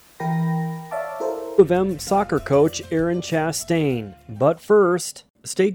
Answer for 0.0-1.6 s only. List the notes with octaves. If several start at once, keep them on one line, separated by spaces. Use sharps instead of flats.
E3 E4 A#4 G5 B5 A#6
C#5 D5 E5 F5 A5 D6
E4 A4 A#4 C5